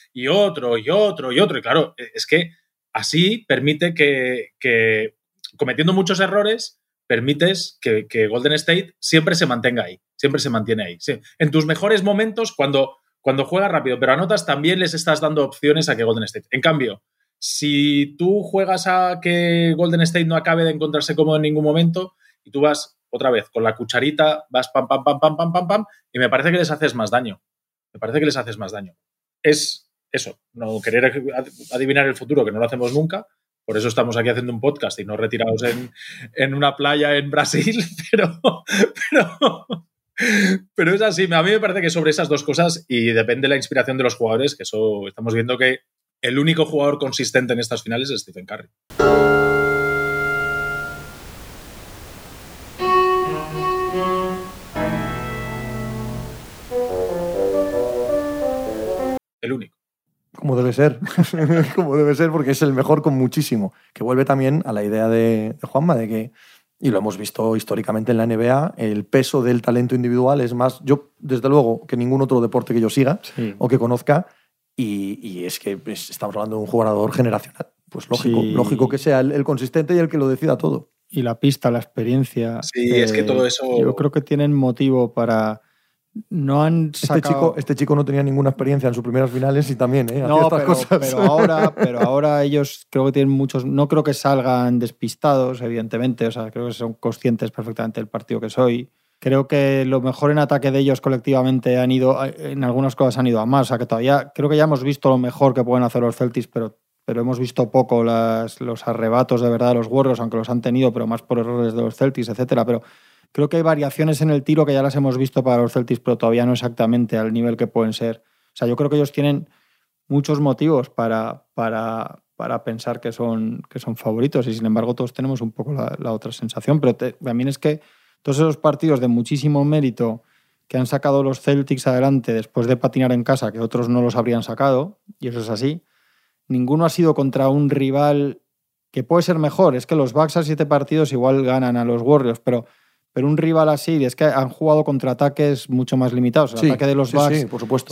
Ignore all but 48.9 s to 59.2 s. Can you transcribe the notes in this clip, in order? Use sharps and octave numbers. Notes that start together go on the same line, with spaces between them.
D2 A3 G#4 E5 F5
F#4
D#3
F#4
F#3
A1 B2 E3 A3 D#4 E5
B3
F#2
F3
G2
D4
B2
B2
D4
C4
A2
F#3
C4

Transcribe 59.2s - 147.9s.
El único. Como debe ser, como debe ser, porque es el mejor con muchísimo. Que vuelve también a la idea de, Juanma de que, y lo hemos visto históricamente en la NBA, el peso del talento individual es más, yo desde luego, que ningún otro deporte que yo siga o que conozca, y, es que pues, estamos hablando de un jugador generacional. Pues lógico, lógico que sea el, consistente y el que lo decida todo. Y la pista, la experiencia. Sí, es que todo eso. Yo creo que tienen motivo para no han sacado... Este chico, este chico no tenía ninguna experiencia en sus primeras finales y también, ¿eh? No, pero, pero, ahora, pero ahora ellos creo que tienen muchos... No creo que salgan despistados, evidentemente. O sea, creo que son conscientes perfectamente del partido que soy. Creo que lo mejor en ataque de ellos colectivamente han ido... En algunas cosas han ido a más. O sea, que todavía... Creo que ya hemos visto lo mejor que pueden hacer los Celtics, pero, pero hemos visto poco los arrebatos de verdad de los Warriors, aunque los han tenido, pero más por errores de los Celtics, etcétera. Pero Creo que hay variaciones en el tiro que ya las hemos visto para los Celtics, pero todavía no exactamente al nivel que pueden ser. O sea, yo creo que ellos tienen muchos motivos para, para, para pensar que son, que son favoritos y sin embargo todos tenemos un poco la, otra sensación. Pero también es que todos esos partidos de muchísimo mérito que han sacado los Celtics adelante después de patinar en casa, que otros no los habrían sacado, y eso es así, ninguno ha sido contra un rival que puede ser mejor. Es que los Bucks a siete partidos igual ganan a los Warriors, pero pero un rival así, es que han jugado contra ataques mucho más limitados. El ataque de los Bucks por supuesto.